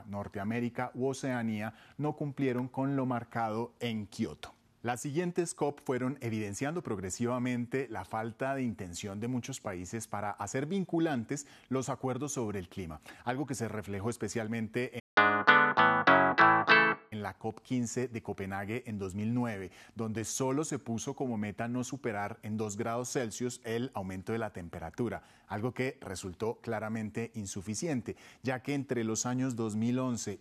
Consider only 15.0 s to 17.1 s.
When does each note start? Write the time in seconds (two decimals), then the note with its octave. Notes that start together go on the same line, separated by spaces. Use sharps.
15.17 G#2 G#3 D4
15.47 D3 G#3 B3 D4
15.77 A2 E3 B3
16.07 F#2 C#3 F#3 C#4 E4
16.38 A2 E3 A3 E4
16.67 C#3 E3 A3 E4 A4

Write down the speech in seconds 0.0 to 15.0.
Norteamérica u Oceanía no cumplieron con lo marcado en Kioto. Las siguientes COP fueron evidenciando progresivamente la falta de intención de muchos países para hacer vinculantes los acuerdos sobre el clima, algo que se reflejó especialmente